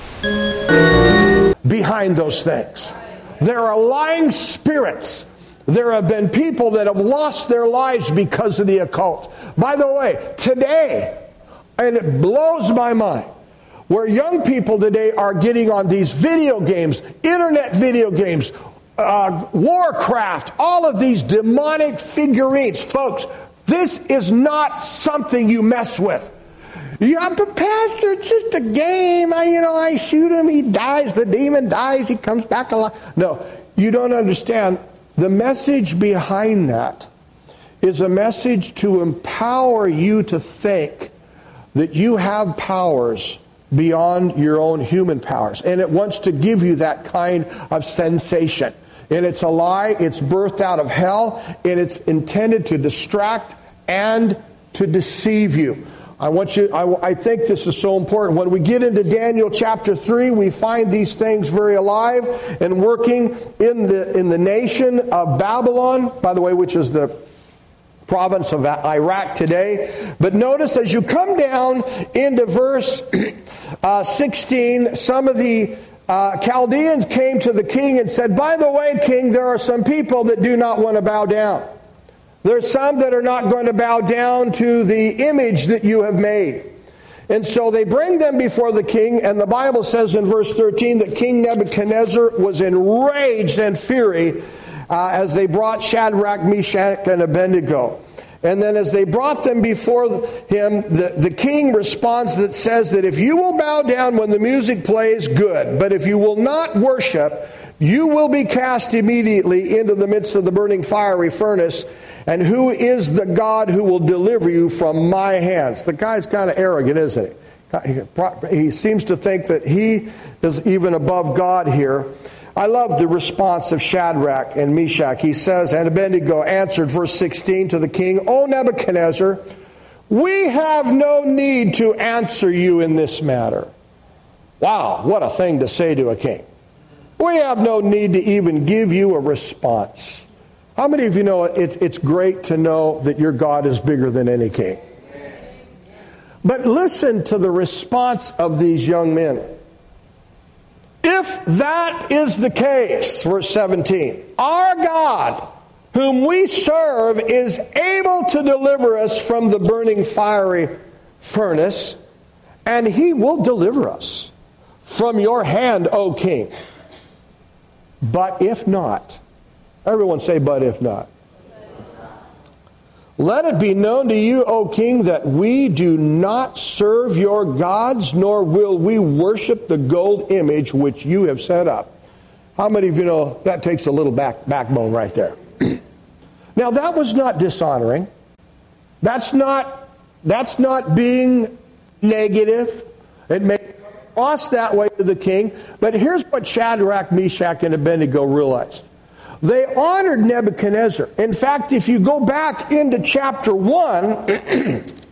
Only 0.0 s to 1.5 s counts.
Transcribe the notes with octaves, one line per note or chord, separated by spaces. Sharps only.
G#3 C#5 G#6
E3 D4 F#4 A#4 F#6 A#6
A#1 F3 D4 F4
G#3 G4